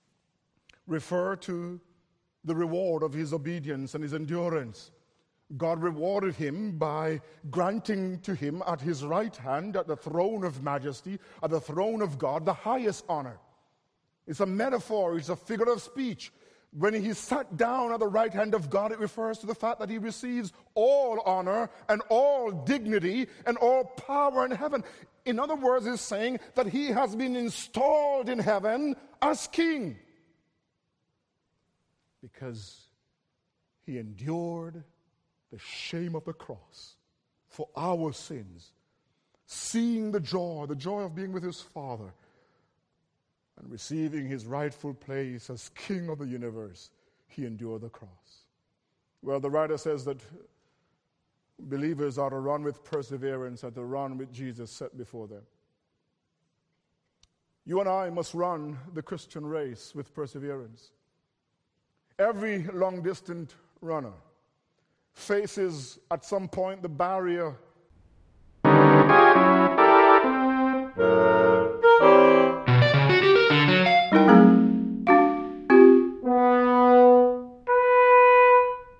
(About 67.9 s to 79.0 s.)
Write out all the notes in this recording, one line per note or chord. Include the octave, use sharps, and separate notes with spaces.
D3 D#3 G3 B3 C#4 D#4
F4 G4 G#4 C#5 D#5 G#5
F#3 C#4 E4
E4 G4 A4 A#4 D5
C4
F#2 A2 A#4
A#4
E3 C4 G4 C#5 D5
B2
D5
C#3
F#4
G4
A#4
D3
F#3
F5
G3 D#4 E4 A#4 G5
F#3 A3 C4 G#4 A#5
D4 F#4 F5
C4 F4 G4
B3
B4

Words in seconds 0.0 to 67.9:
refer to the reward of his obedience and his endurance. God rewarded him by granting to him at his right hand, at the throne of majesty, at the throne of God, the highest honor. It's a metaphor, it's a figure of speech when he sat down at the right hand of God, it refers to the fact that he receives all honor and all dignity and all power in heaven. In other words, he's saying that he has been installed in heaven as king because he endured the shame of the cross for our sins, seeing the joy, the joy of being with his Father and receiving his rightful place as king of the universe, he endured the cross. Well, the writer says that believers are to run with perseverance and to run with Jesus set before them. You and I must run the Christian race with perseverance. Every long distance runner faces at some point the barrier